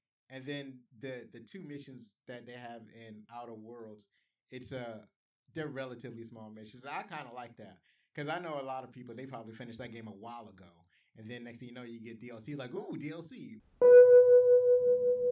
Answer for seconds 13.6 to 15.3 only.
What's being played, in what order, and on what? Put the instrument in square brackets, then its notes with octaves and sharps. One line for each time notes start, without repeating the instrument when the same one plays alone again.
[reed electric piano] B4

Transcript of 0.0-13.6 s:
and then the the two missions that they have in Outer Worlds, it's a they're relatively small missions. I kind of like that because I know a lot of people they probably finished that game a while ago, and then next thing you know, you get DLC like ooh DLC.